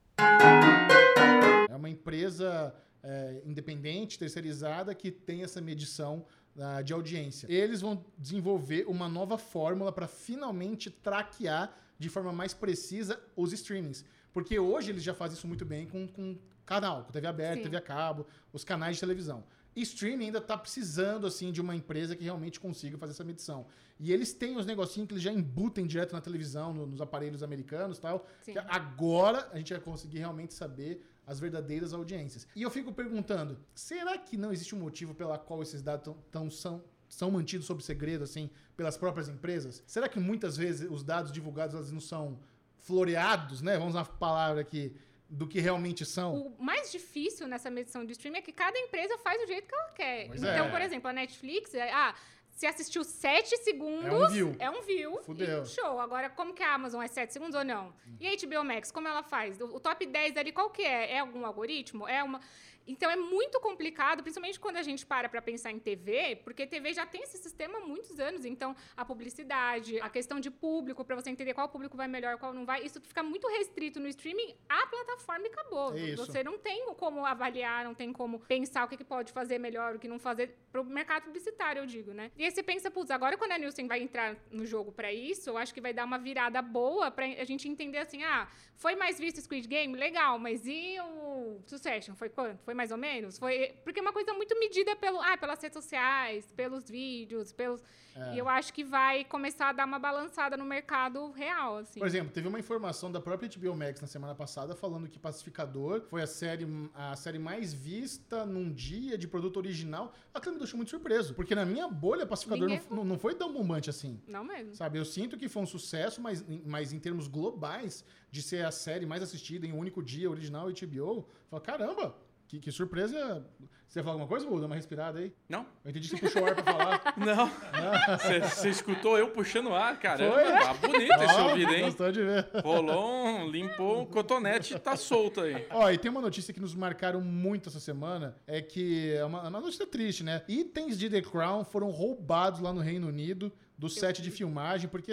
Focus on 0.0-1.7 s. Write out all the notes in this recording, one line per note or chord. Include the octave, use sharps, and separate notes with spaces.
G#3
D#3 B3 G#4
F3 D#4 F#4
B4 C5
B3 A#4 D5
G#3 G#4